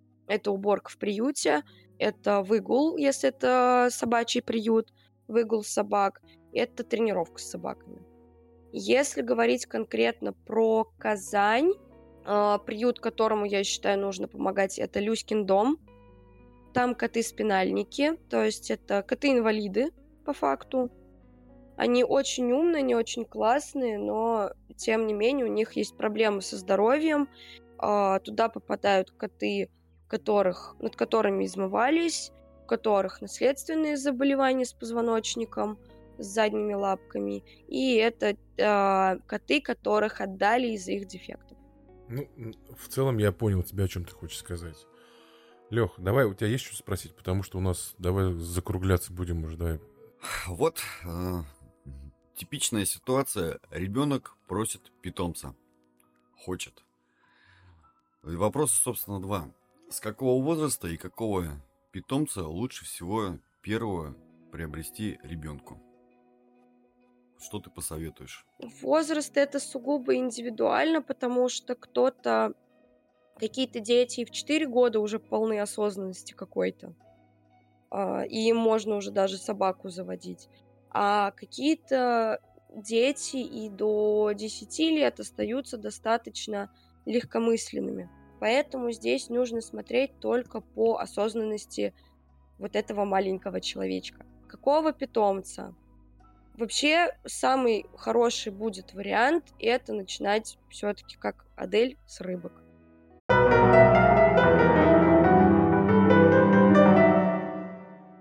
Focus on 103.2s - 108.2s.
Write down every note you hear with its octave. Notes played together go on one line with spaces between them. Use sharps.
B1 B4
B2 A#4
F#3
E5
B1
G#3 F5
C3
E5
F3
B4
E2
G#3 A#4
C3 D#4
E4
F3
E4
E2
G2 F#4
E3
G3
G2
G2 A4
E3
B4
G3
C5
G2
G2 C5
D#3
D5
F#3
E5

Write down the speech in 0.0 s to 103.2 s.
это уборка в приюте, это выгул, если это собачий приют, выгул собак– это тренировка с собаками. Если говорить конкретно про Казань, э, приют, которому я считаю нужно помогать, это Люськин дом. Там коты-спинальники, то есть это коты-инвалиды, по факту. Они очень умные, не очень классные, но тем не менее у них есть проблемы со здоровьем. Э, туда попадают коты, которых, над которыми измывались, у которых наследственные заболевания с позвоночником– с задними лапками, и это э, коты, которых отдали из-за их дефектов. Ну, в целом я понял тебя, о чем ты хочешь сказать. Лех, давай, у тебя есть что спросить, потому что у нас, давай закругляться будем уже, давай. Вот э, типичная ситуация. Ребенок просит питомца. Хочет. Вопросы, собственно, два. С какого возраста и какого питомца лучше всего первого приобрести ребенку? Что ты посоветуешь? Возраст это сугубо индивидуально, потому что кто-то, какие-то дети в 4 года уже полны осознанности какой-то. А, и им можно уже даже собаку заводить. А какие-то дети и до 10 лет остаются достаточно легкомысленными. Поэтому здесь нужно смотреть только по осознанности вот этого маленького человечка. Какого питомца, Вообще, самый хороший будет вариант это начинать все-таки как Адель с рыбок.